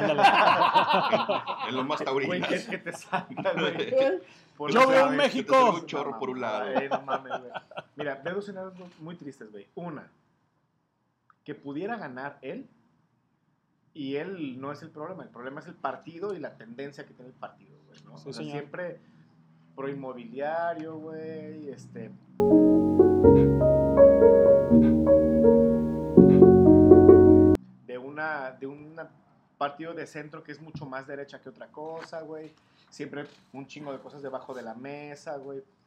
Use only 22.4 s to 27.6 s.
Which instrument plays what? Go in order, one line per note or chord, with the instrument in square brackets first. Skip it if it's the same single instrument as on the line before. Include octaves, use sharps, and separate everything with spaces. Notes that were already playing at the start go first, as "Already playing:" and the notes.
Already playing: [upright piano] F#1 F#2 G#4
D#4
D#4
F#4
C#2 C#3 A#4
D#5
C#5
A#4
C#5
D#2 D#3
C#5
A#4
F#1 F#2 C#3 F#4
F#4
D#4
F#4
F#4
D#4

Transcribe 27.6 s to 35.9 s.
de una, de un partido de centro que es mucho más derecha que otra cosa, güey. Siempre un chingo de cosas debajo de la mesa, güey.